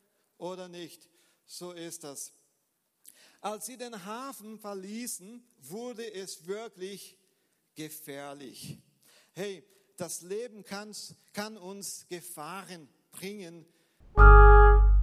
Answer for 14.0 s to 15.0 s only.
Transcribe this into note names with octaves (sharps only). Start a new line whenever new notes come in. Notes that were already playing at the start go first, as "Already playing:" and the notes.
G1 G#4 D6 D#6 F6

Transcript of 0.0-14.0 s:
oder nicht? So ist das. Als sie den Hafen verließen, wurde es wirklich gefährlich. Hey, das Leben kann uns Gefahren bringen,